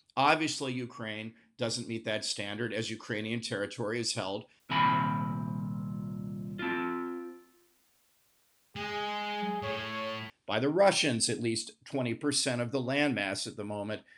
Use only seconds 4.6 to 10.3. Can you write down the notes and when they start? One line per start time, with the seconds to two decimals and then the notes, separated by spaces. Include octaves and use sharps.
4.70 C2 A#2 D#3 C4 G#5 B5
6.59 C4 F4
8.76 G#3 G#4
9.63 A2 C#5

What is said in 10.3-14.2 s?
by the Russians, at least 20% of the landmass at the moment.